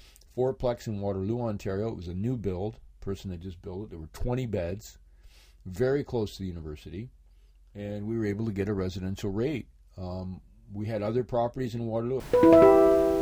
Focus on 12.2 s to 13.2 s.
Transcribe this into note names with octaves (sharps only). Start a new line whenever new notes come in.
B4
E4
E5
G4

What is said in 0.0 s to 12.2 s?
fourplex in Waterloo, Ontario. It was a new build. Person that just built it. There were 20 beds, very close to the university, and we were able to get a residential rate. Um, we had other properties in Waterloo.